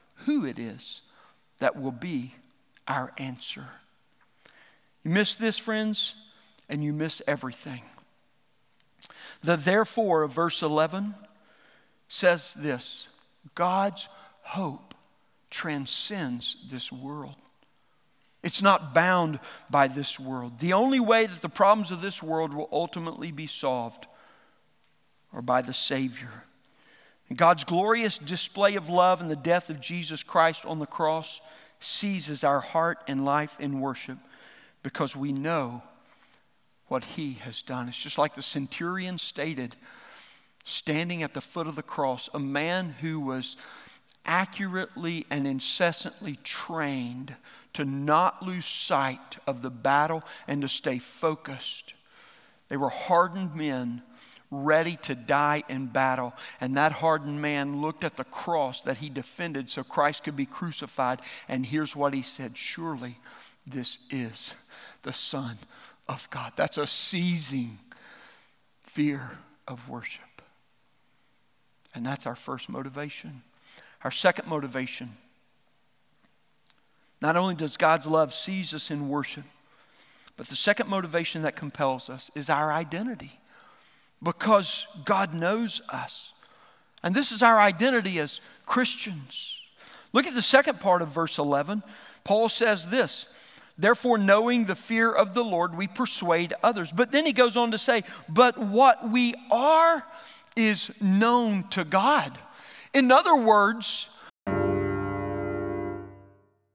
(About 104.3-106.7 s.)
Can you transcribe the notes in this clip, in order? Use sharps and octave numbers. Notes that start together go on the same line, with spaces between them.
C#2 G2